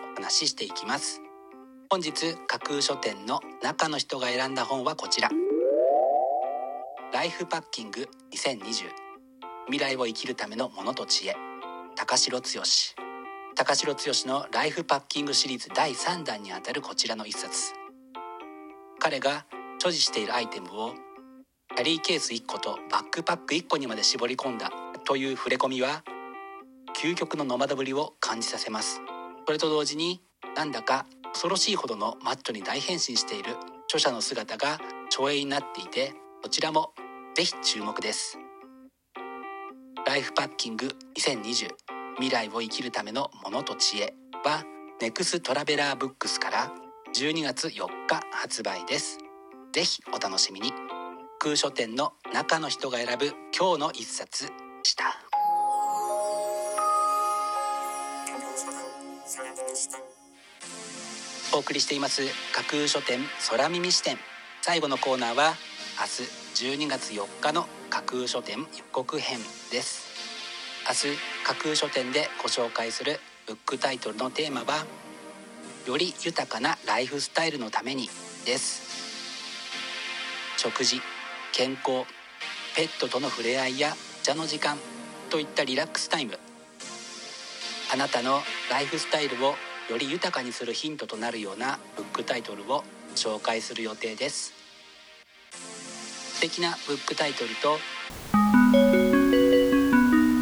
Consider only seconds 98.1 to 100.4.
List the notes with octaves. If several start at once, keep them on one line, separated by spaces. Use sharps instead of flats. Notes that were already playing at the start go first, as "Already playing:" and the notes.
G#3
B3
C#5
F#4
C#4
B4
B4
C#4
B3
D#4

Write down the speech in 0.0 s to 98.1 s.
お話ししていきます。本日架空書店の中の人が選んだ本はこちら。ライフパッキング2020 未来を生きるためのものと知恵。高城剛。高城剛のライフパッキングシリーズ第3弾にあたるこちらの一冊。彼が所持しているアイテムを キャリーケース1個とバックパック1個にまで絞り込んだ という触れ込みは究極のノマドぶりを感じさせます。それと同時になんだか恐ろしいほどのマッチョに大変身している著者の姿が著影になっていてどちらもぜひ注目です。ライフパッキング2020 未来を生きるためのものと知恵はネクストラベラーブックスから 12月4日発売です。ぜひお楽しみに。空書店の中の人が選ぶ今日の一冊でした。お送りしています架空書店空耳視点。最後のコーナーは明 日12月4日の架空書店予告編 です。明日架空書店でご紹介するブックタイトルのテーマはより豊かなライフスタイルのためにです。食事健康ペットとの触れ合いや茶の時間といったリラックスタイム。あなたのライフスタイルをより豊かにするヒントとなるようなブックタイトルを紹介する予定です。素敵なブックタイトルと